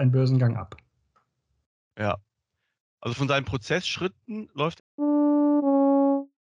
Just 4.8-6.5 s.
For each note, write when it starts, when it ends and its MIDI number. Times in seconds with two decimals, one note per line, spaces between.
4.99 5.61 62
5.62 6.17 61